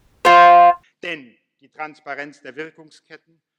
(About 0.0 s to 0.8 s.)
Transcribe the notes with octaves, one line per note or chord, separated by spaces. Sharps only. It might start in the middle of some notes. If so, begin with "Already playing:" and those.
F4 C5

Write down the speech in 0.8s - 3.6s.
denn die Transparenz der Wirkungsketten